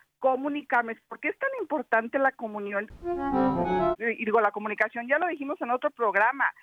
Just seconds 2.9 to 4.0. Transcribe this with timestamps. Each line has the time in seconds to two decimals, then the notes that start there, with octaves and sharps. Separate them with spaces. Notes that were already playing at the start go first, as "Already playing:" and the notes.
3.04 F4
3.16 C#4
3.31 D3 G3 C4
3.52 E2 A2 F3
3.64 D3 F#3 F#5 G#5
3.79 F4 E5